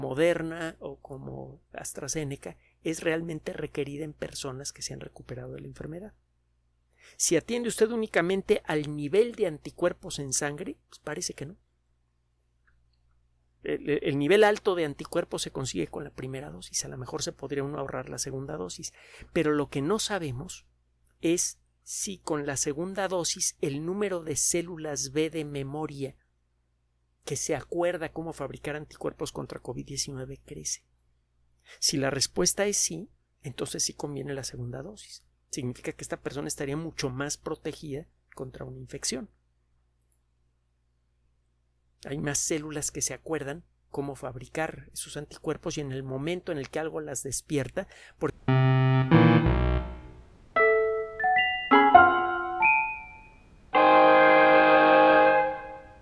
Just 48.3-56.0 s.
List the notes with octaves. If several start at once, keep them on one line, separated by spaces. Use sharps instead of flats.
C3
A#2 D#3 E3
B1
A4 E5 E6
F#5 A6
B6 F7
C#4 G#4 B5 E6
F4 F#5 F6
A5 D7 D#7
D#3 C5 G5 G#5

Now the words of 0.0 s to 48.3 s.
Moderna o como AstraZeneca es realmente requerida en personas que se han recuperado de la enfermedad. Si atiende usted únicamente al nivel de anticuerpos en sangre, pues parece que no. El, el, nivel alto de anticuerpos se consigue con la primera dosis, a lo mejor se podría ahorrar la segunda dosis, pero lo que no sabemos es si con la segunda dosis el número de células B de memoria que se acuerda cómo fabricar anticuerpos contra COVID-19 crece. Si la respuesta es sí, entonces sí conviene la segunda dosis significa que esta persona estaría mucho más protegida contra una infección. Hay más células que se acuerdan cómo fabricar esos anticuerpos y en el momento en el que algo las despierta, por